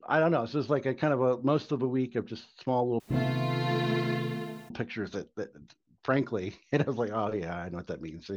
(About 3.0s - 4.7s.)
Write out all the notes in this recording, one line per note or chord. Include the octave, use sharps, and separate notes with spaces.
C3 D#3 A3 B3 F4